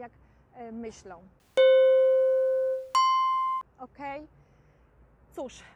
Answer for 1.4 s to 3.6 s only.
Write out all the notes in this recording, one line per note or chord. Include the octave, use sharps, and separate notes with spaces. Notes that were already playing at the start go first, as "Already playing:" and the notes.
C5
C6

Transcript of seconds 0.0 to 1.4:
jak e, myślą.